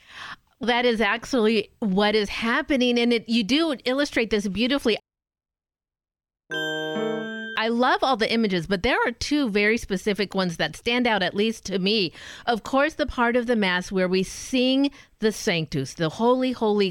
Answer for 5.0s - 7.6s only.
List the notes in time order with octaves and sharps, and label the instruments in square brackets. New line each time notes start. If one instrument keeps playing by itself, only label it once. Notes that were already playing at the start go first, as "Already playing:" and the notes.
[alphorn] D#3 [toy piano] F#4 A#4 [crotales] G6 G7
[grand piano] A3 [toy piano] G4 A4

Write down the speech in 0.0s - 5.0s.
that is actually what is happening. And it you do illustrate this beautifully.